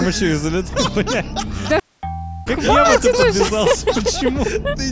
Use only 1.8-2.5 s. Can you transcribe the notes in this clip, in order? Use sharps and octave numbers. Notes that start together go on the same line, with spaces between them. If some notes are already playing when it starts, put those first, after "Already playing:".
E2 G5